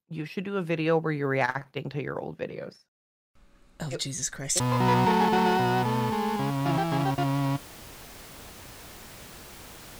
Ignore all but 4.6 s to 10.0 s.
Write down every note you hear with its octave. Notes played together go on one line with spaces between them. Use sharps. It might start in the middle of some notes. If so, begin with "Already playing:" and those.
Already playing: B2
C5
F#3
B4
A3 A#4
G#4
F#3 F#4
F#4
B2
A3
G#3
C#3
E3 F4
G4
C#3 G#4
G4
C#3 F4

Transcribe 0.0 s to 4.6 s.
You should do a video where you're reacting to your old videos Oh it, Jesus Christ!